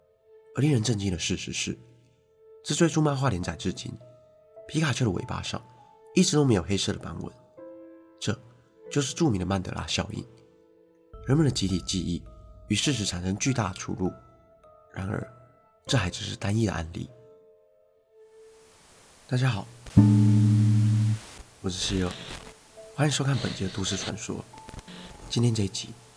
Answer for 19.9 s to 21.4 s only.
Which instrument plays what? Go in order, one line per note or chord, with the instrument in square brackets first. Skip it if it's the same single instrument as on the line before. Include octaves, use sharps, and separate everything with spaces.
[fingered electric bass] A2 G#3 D4